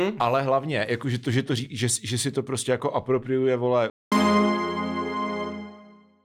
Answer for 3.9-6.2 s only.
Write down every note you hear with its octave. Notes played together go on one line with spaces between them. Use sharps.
F2 G#3 C6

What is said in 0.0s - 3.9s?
Mm-hmm. Ale hlavně, jako, že, to, že, to, že, že si to prostě jako apropriuje, vole,